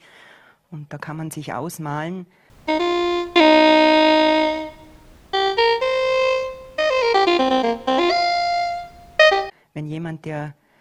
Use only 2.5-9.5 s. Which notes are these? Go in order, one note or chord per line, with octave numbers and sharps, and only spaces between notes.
D#4
F4
F4
D#4
G4
A#4
C5
D#5
C5
A#4
G4
F4
C4
C4
A#3
C4
F4
F5
D#5
G4